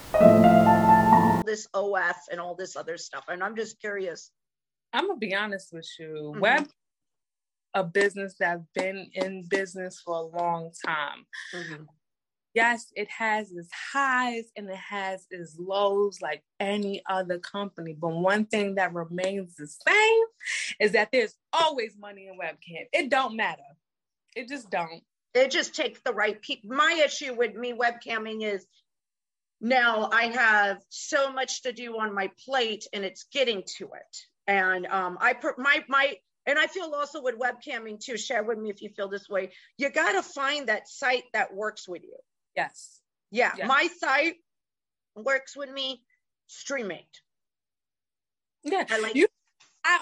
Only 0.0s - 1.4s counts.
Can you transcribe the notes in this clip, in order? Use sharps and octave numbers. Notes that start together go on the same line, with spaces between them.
D#5
A2 F3 A3 E5
F5
A5
A5
A2 F3 A3 A#5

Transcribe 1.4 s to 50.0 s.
this of and all this other stuff? And i'm just curious. I'm gonna be honest with you. Mm-hmm. web a business that's been in business for a long time. Mm-hmm. yes it has its highs and it has its lows like any other company but one thing that remains the same is that there's always money in webcam it don't matter it just don't it just takes the right people. My issue with me webcamming is now I have so much to do on my plate and it's getting to it. And um, I put my, my, and I feel also with webcamming too, share with me if you feel this way. You got to find that site that works with you. Yes. Yeah. Yes. My site works with me, Streamate. Yeah. I like you I